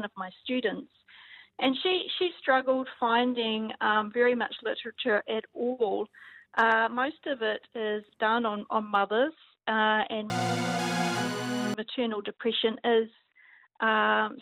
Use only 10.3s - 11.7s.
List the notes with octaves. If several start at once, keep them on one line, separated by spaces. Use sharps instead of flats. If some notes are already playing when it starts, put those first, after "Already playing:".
Already playing: A#2 F3 B3 F5 F#5
F#5
G#5
B2 G#3 B3 F#6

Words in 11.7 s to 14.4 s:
maternal depression is um,